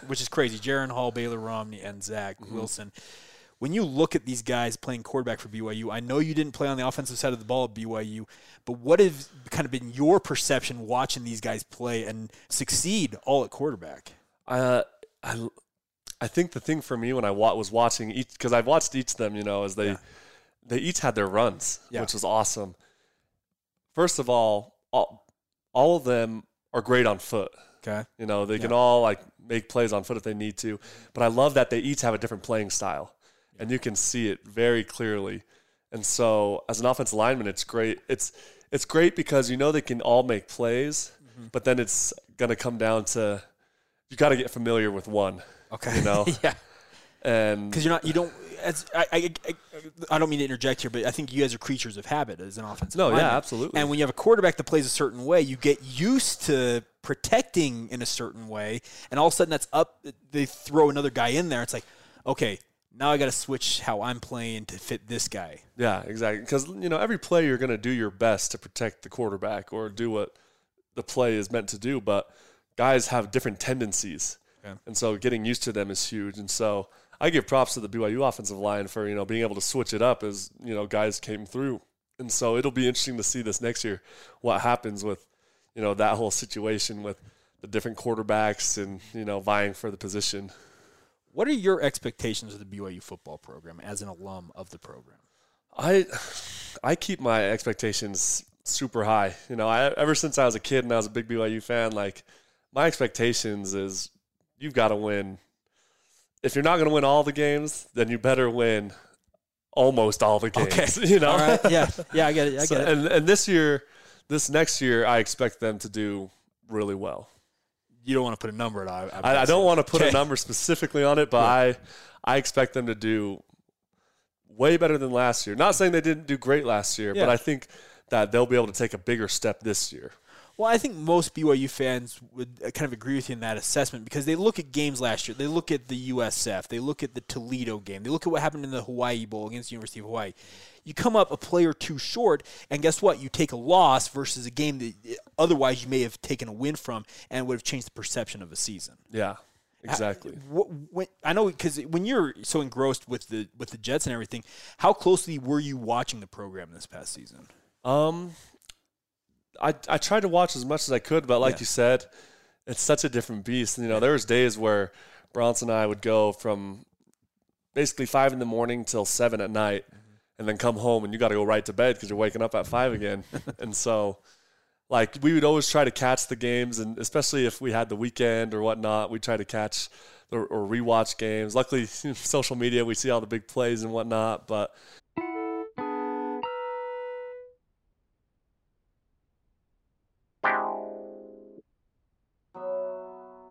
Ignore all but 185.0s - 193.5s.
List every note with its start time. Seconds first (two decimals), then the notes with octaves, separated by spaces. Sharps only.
185.18 E4 F4 F#5
185.35 A4
185.78 B3 D4 G#4
186.43 B4 A#5 E6 F6
190.44 G#3 C4 D4 E4 F#4 G4
192.54 F#3 B3 E5